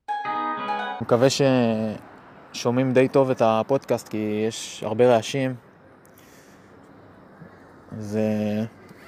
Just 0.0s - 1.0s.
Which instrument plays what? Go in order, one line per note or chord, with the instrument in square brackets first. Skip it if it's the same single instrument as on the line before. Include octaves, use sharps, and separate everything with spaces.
[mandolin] G#5
[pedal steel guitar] B3 D#4 G#4
G#3 C#4 B4
[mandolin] G#5
F#5